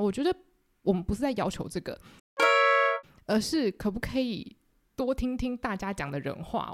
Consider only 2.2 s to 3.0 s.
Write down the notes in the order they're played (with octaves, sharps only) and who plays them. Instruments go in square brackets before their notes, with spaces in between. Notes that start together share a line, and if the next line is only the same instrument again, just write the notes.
[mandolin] A#4 E5 [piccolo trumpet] C#5